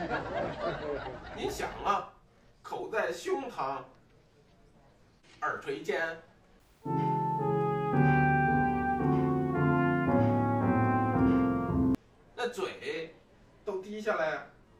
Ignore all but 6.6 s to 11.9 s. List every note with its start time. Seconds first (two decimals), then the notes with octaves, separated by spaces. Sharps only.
6.85 C#3 E3 G#3 C#4 F#4 A4
7.38 C#3 E3 G#3 C#4 F#4 G#4
7.92 D2 D3 F#3 B3 G4
8.46 D2 D3 F#3 B3
8.99 F2 D3 F3 A3 F#4
9.53 F2 D3 F3 A3 F4
10.07 A2 F#3 B3 C#4 D#4
10.61 A2 F#3 B3 C4 D#4
11.14 C2 C3 F3 A3 A#3
11.67 C2 C3 F3 A3